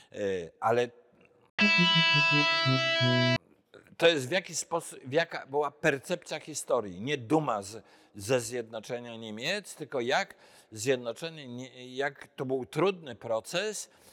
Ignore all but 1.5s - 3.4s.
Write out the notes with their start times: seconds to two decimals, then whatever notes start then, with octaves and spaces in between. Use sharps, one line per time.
1.60 G#3 E4
1.78 F3
1.94 E3
2.13 D3
2.30 D3
2.65 C3
3.00 B2